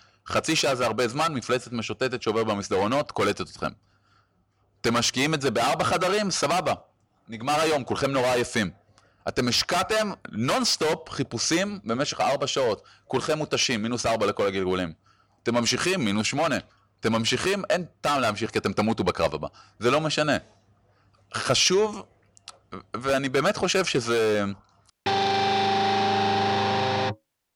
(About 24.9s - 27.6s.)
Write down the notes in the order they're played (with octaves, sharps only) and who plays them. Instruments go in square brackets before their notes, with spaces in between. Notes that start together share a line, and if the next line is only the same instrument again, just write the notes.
[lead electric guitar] G#2 G4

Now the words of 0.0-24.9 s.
חצי שעה זה הרבה זמן, מפלצת משוטטת שעובר במסדרונות, קולטת אתכם. אתם משקיעים את זה בארבע חדרים, סבבה. נגמר היום, כולכם נורא עייפים. אתם השקעתם נונסטופ חיפושים במשך ארבע שעות. כולכם מותשים, מינוס ארבע לכל הגלגולים. אתם ממשיכים, מינוס שמונה. אתם ממשיכים, אין טעם להמשיך כי אתם תמותו בקרב הבא. זה לא משנה. חשוב, ואני באמת חושב שזה...